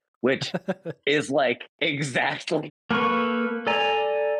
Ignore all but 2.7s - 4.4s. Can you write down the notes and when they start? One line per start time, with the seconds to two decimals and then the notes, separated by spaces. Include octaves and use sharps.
2.91 A#3 A4 B4 C#6
3.67 A4 D5 G#5 A#5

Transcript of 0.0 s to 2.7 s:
which is like exactly